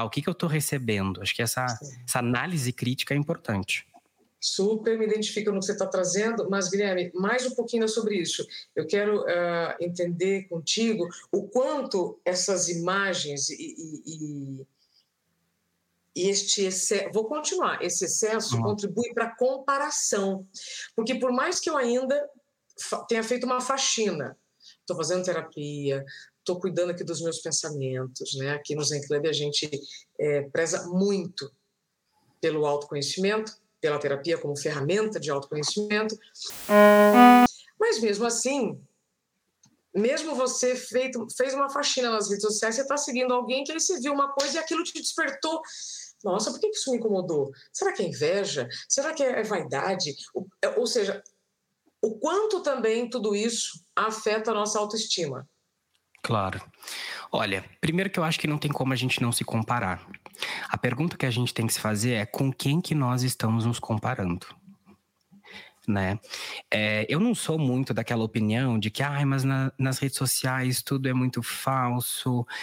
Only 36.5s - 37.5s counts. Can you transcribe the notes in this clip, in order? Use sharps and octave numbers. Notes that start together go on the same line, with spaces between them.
G#3
B3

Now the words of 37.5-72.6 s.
mas mesmo assim, mesmo você feito, fez uma faxina nas redes sociais, você está seguindo alguém que aí você viu uma coisa e aquilo te despertou nossa, por que isso me incomodou? Será que é inveja? Será que é vaidade? É, ou seja, o quanto também tudo isso afeta a nossa autoestima? Claro. Olha, primeiro que eu acho que não tem como a gente não se comparar. A pergunta que a gente tem que se fazer é com quem que nós estamos nos comparando né? É, eu não sou muito daquela opinião de que, ah, mas na, nas redes sociais tudo é muito falso,